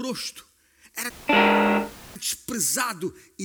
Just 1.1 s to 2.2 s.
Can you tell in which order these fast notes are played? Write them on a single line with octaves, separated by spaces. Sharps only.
D4 G#3 A#4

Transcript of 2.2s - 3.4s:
desprezado e